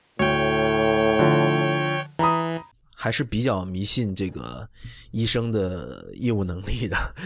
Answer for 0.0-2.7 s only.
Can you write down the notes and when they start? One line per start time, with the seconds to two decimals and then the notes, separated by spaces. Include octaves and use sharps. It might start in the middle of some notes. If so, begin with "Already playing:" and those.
0.19 D2 A2 C#5 G5
1.19 D3 F3
2.19 E3 A#5 B5 D#6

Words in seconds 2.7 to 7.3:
还是比较迷信这个医生的业务能力的